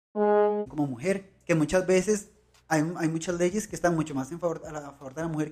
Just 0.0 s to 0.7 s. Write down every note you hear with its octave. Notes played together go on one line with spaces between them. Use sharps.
G#3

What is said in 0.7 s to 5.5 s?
como mujer, que muchas veces hay, hay muchas leyes que están mucho más en favor, a, favor de la mujer